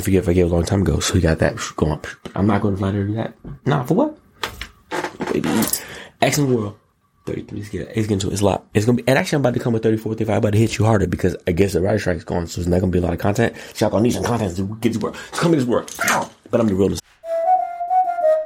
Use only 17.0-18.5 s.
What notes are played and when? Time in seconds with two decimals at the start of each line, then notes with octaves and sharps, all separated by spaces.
17.25 E5
17.45 F#5
17.57 F5
17.89 F#5
18.05 F5
18.22 D#5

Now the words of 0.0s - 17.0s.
forgive. I forgave a long time ago, so we got that going. I'm not going to flat do that. Nah, for what? Baby, excellent world. 33. Let's get it. It's getting to it's a lot. It's gonna be, and actually, I'm about to come with 34, 35. I'm about to hit you harder because I guess the writer strike's going, so it's not gonna be a lot of content. So y'all gonna need some content to get this work. Come to this work. But I'm the realness